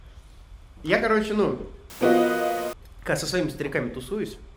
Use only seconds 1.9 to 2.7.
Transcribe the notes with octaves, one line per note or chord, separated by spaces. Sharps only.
F3 A#3 B3 F4 F#4 D#5